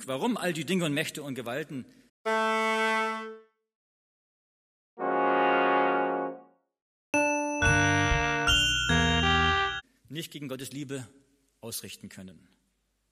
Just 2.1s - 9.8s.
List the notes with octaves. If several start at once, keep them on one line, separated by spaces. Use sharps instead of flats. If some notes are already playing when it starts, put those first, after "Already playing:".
A3
F3 G#3 A#3 C#4 F#4
D4 E7
G2 D3 A#3 F#6 E7
D3
B1 D#3 F6 F7 G7
E2 A#3 G#6
G4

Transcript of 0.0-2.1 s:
warum all die Dinge und Mächte und Gewalten